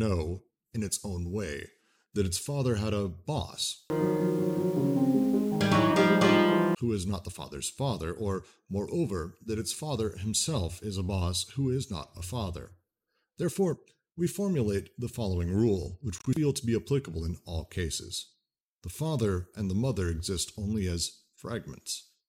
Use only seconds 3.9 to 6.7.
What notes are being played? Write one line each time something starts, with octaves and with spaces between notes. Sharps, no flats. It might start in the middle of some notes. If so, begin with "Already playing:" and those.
Already playing: D#3 F3
F#3
F#3
F#3
F#3
C#3
C4
G#3
G#3
D#3
G3
E3 F#3 D#4
D#4
F3 G3
G#3
F3 G3
D#4
E3